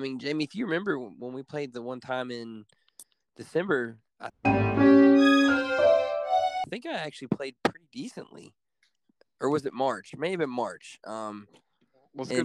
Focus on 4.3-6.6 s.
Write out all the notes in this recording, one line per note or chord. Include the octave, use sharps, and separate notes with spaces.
G#1 A2 G3 G5 D#7
C#4 G4
D#6 G#6
C5 G5 F6
D5 E5
F#5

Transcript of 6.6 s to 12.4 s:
think I actually played pretty decently. Or was it March? May have been March. Um, Let's And-